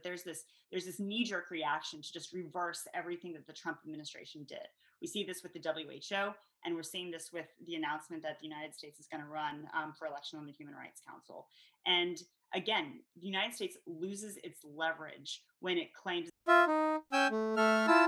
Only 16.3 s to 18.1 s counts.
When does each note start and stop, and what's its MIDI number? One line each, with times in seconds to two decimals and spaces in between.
16.48 16.65 65
16.48 16.65 76
16.67 16.96 63
17.13 17.27 61
17.13 17.27 79
17.13 17.27 80
17.13 17.27 88
17.13 17.27 91
17.30 17.55 57
17.57 17.86 57
17.57 17.86 69
17.57 17.86 76
17.57 17.86 89
17.87 18.05 64
17.87 18.05 65
17.87 18.05 81
17.87 18.05 88